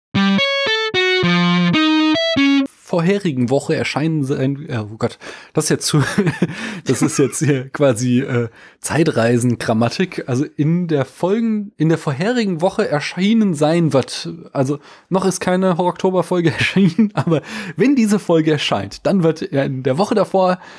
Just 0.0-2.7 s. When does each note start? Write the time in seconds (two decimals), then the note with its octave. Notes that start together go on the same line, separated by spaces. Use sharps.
0.16 G3
0.38 C#5
0.67 A4
0.95 F#4
1.23 F3
1.74 D#4
2.15 E5
2.37 C#4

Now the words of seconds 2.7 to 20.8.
vorherigen Woche erscheinen sein. Äh, oh Gott, das ist jetzt zu, das ist jetzt hier quasi äh, Zeitreisen-Grammatik. Also in der Folgen, in der vorherigen Woche erschienen sein wird. Also noch ist keine Oktober-Folge erschienen, aber wenn diese Folge erscheint, dann wird in der Woche davor